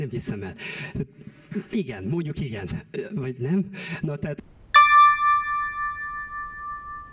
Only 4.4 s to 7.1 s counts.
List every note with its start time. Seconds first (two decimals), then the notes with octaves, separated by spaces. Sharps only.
4.74 D6 A6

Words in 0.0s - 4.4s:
nem hiszem el. Igen, mondjuk igen, vagy nem? Na, tehát